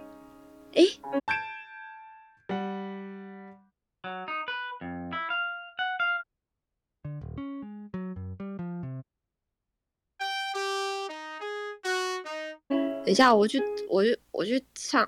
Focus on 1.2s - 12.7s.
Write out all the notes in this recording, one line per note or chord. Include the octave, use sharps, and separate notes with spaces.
A5 G6 G#6 D7 E7
G3 F#5
F#3
D#4
B4
F2
E4
F5
F#5
F5
D3
D#1
C#4
G#3
F#3
F#2
G3
F3
C3
G5
G4
D#4
G#4
F#4
D#4